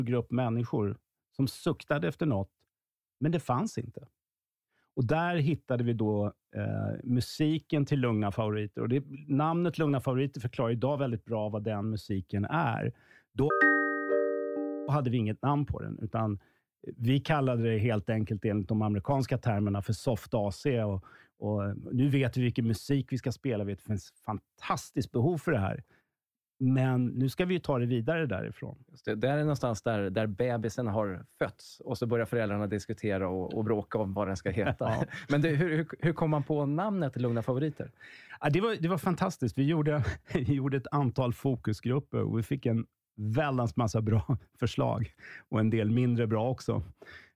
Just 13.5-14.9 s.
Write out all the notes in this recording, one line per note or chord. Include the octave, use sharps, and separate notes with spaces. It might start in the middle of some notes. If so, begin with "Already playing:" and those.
Already playing: G4 A#4 D5 D#6 G6
D4 G6 A#6
G4 A#4 D5
D4